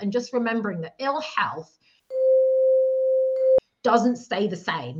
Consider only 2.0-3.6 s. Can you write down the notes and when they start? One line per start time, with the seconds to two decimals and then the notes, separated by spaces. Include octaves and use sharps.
2.10 C5
3.36 C5